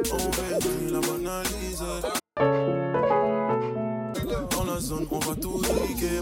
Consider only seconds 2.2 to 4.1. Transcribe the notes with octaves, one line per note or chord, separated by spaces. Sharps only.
D5
C#3 A4 C#5
F3
A3 B4
C#5
G#4 B4
A3
B2 A4
A3